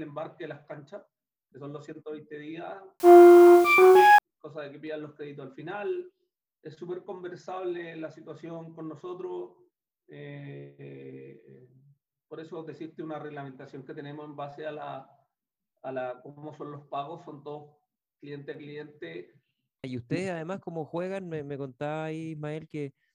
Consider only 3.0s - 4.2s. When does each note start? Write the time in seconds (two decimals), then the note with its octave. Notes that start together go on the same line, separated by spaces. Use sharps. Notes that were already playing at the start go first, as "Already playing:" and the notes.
3.03 F4
3.64 D6
3.78 F#4
3.95 G#5